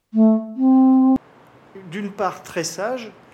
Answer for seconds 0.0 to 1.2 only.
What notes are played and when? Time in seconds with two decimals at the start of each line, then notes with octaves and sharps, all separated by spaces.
0.14 A3
0.56 C4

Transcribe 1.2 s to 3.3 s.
d'une part très sage,